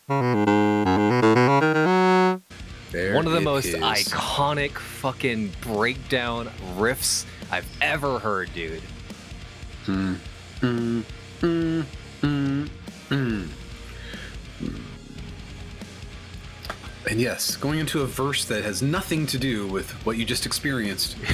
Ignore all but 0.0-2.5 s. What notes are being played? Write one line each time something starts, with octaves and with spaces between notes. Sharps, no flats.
C#3
B2
G#2
G#2
F#2
G#2
B2
A2
B2
C#3
D#3
D#3
F#3